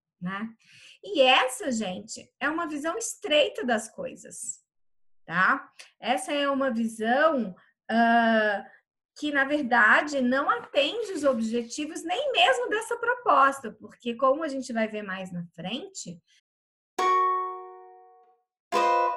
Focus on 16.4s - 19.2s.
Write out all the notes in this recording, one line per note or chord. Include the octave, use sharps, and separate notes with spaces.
F#4 A#4 C#6
F4 B4 C5 D#5